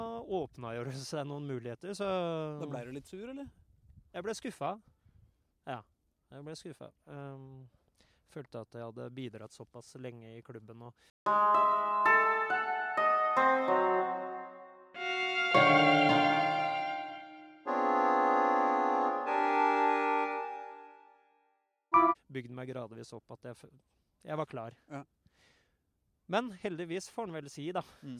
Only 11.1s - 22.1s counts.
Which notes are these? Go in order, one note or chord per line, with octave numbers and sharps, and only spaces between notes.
G#3
E5
A4
F#5
D#5
C4
F#3
F#4 F5
D3 D#3 C#5 G5
D#4 F4
B3 C4 D4 F4 G#4 C#5
D4 G4 A#4 G#5 A5
E4 F4 B5 D6